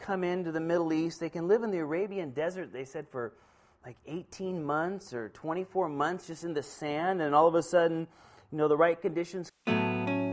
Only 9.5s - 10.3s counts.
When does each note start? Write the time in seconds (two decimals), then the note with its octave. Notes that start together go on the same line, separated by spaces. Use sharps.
9.67 A2 F#3 A3 B3
10.07 C#4